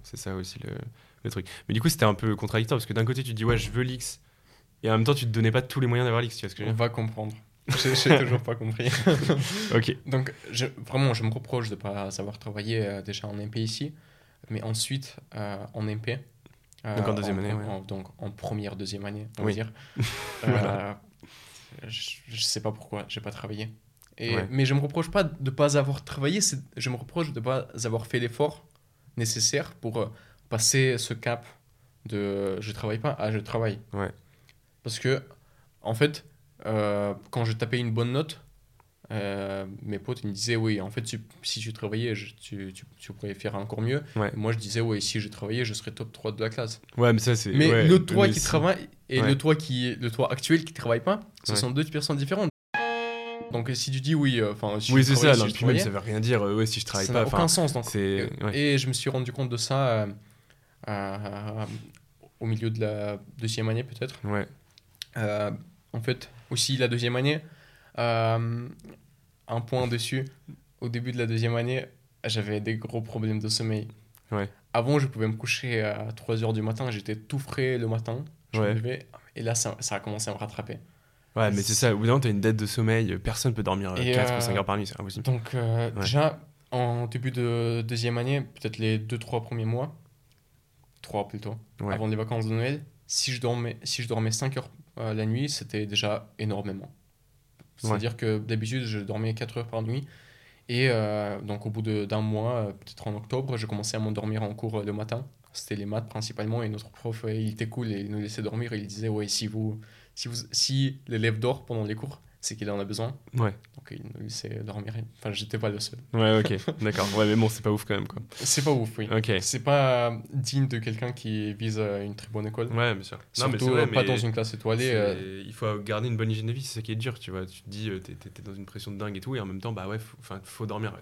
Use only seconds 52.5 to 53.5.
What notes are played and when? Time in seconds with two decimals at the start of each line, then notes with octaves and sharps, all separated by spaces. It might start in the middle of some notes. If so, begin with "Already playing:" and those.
52.74 A#3 G#5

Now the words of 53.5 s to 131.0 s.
Donc si tu dis oui, euh, enfin si Oui, c'est ça, non, si je puis même, ça veut rien dire, euh, ouais, si je travaille ça pas. n'a aucun sens. Donc, et, et je me suis rendu compte de ça euh, euh, au milieu de la deuxième année peut-être. Ouais. Euh, en fait, aussi la deuxième année, euh, un point dessus, au début de la deuxième année, j'avais des gros problèmes de sommeil. Ouais. Avant, je pouvais me coucher à 3h du matin, j'étais tout frais le matin, je me levais, et là, ça, ça a commencé à me rattraper. Ouais, mais c'est ça, au bout d'un moment, t'as une dette de sommeil, personne peut dormir Et, 4 euh, ou 5 heures par nuit, c'est impossible. Donc, euh, Ouais. déjà, en début de deuxième année, peut-être les 2-3 premiers mois, 3 plutôt, avant les vacances de Noël. Si je dormais, si je dormais 5 heures euh, la nuit, c'était déjà énormément. C'est-à-dire que d'habitude, je dormais 4 heures par nuit. Et euh, donc, au bout de- d'un mois, euh, peut-être en octobre, je commençais à m'endormir en cours euh, le matin. C'était les maths principalement. Et notre prof, il était cool et il nous laissait dormir. Et il disait Ouais, si, vous, si, vous, si l'élève dort pendant les cours, c'est qu'il en a besoin. Ouais. Donc, il nous laissait dormir. Enfin, j'étais pas le seul. Ouais, ok, d'accord. Ouais, mais bon, c'est pas ouf quand même, quoi. C'est pas ouf, oui. Ok. C'est pas digne de quelqu'un qui vise euh, une très bonne école. Ouais, bien sûr. Surtout euh, pas dans une classe étoilée. euh, Il faut garder une bonne hygiène de vie, c'est ça qui est dur, tu vois. Tu te dis, euh, t'es dans une pression de dingue et tout, et en même temps, bah ouais, faut, faut dormir.